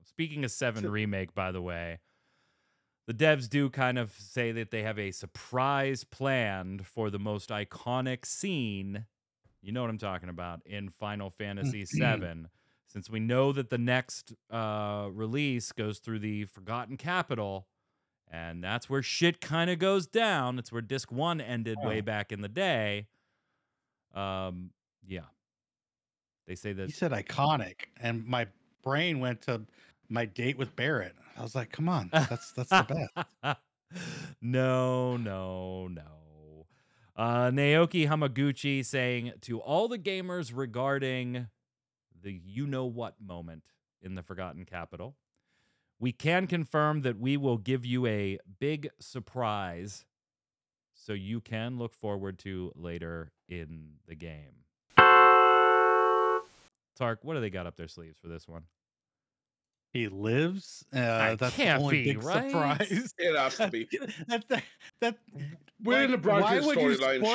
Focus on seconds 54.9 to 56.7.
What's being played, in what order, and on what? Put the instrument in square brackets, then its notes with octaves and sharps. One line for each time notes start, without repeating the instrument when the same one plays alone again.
[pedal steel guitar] F#4 A4 C5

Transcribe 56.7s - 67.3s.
Tark, what do they got up their sleeves for this one? He lives. Uh, That that's can't the only be, big right? surprise. It has to be. that, that, that, We're in the Why- why Bridget would you storyline.